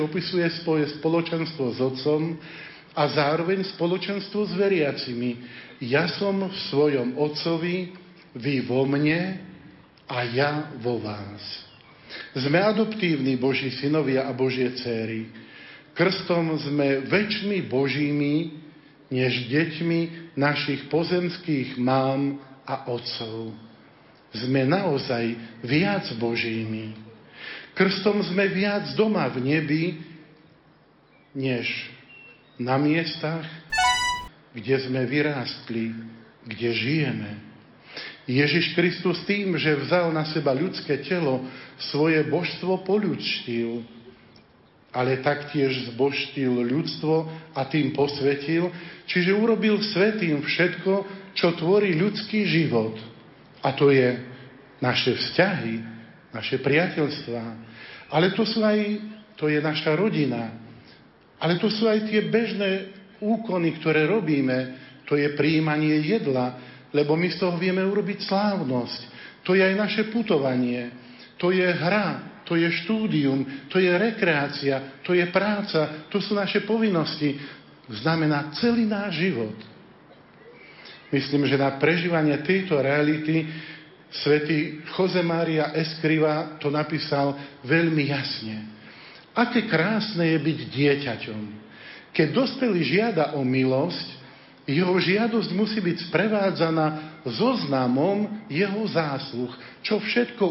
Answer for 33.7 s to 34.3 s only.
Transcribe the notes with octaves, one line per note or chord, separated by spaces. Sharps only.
A5
F#5
B5